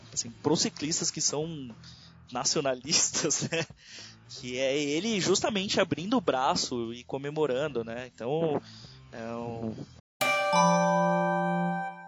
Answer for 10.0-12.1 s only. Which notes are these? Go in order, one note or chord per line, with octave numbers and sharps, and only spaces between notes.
D5 G5
F3 A5 B5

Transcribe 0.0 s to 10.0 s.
assim, ciclistas que são nacionalistas, né? Que é ele justamente abrindo o braço e comemorando, né? Então, é um,